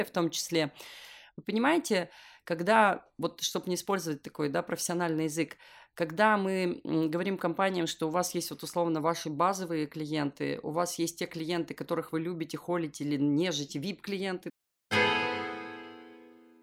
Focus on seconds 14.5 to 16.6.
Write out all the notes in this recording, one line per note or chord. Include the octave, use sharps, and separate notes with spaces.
B3 E4 G#4 A4 C5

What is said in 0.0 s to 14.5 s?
mm-hmm. в том числе. Вы понимаете, когда, вот чтобы не использовать такой, да, профессиональный язык, когда мы говорим компаниям, что у вас есть вот условно ваши базовые клиенты, у вас есть те клиенты, которых вы любите, холите или нежите, VIP-клиенты,